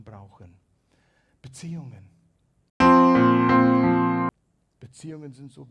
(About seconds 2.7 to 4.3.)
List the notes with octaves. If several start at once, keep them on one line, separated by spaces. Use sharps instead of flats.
F3 C4
A#2
A#2 C4
F3